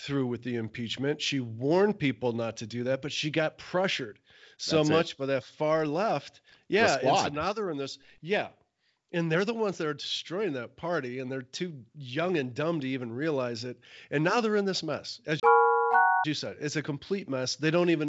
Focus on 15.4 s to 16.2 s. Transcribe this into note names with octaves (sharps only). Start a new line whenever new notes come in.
A#4 G#5 B5 C#6 F6
F#5 G5 A#5 C#6 F#6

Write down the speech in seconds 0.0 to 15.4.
through with the impeachment. She warned people not to do that, but she got pressured so That's much it. by that far left. Yeah, and so now they're in this. Yeah, and they're the ones that are destroying that party and they're too young and dumb to even realize it. And now they're in this mess. As